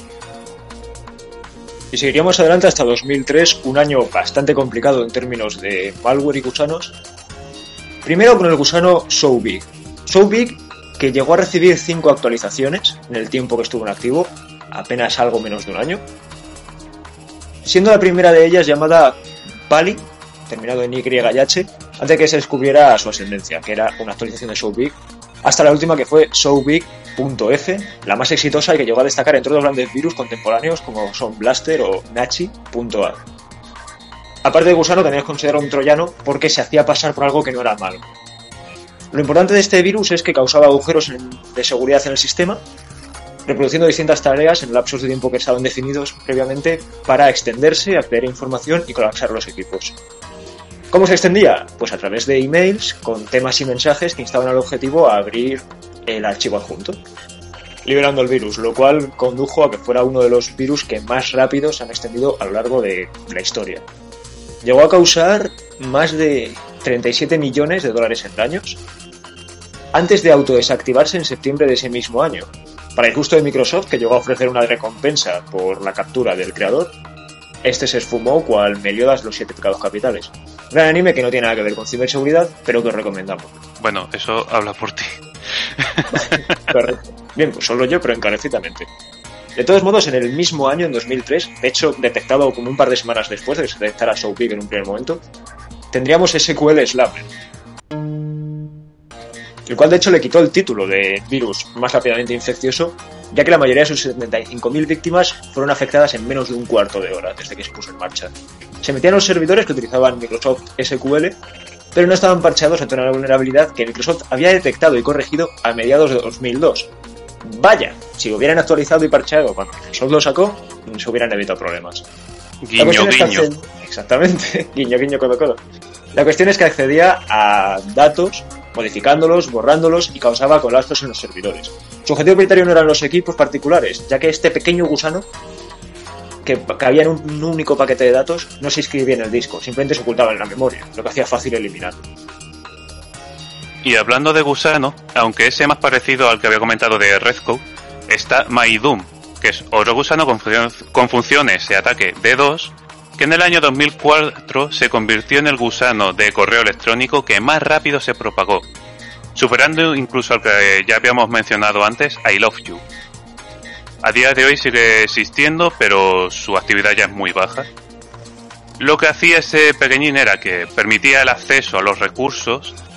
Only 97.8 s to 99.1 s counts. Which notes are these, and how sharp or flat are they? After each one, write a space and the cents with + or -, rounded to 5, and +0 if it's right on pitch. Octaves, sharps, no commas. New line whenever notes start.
D#3 -45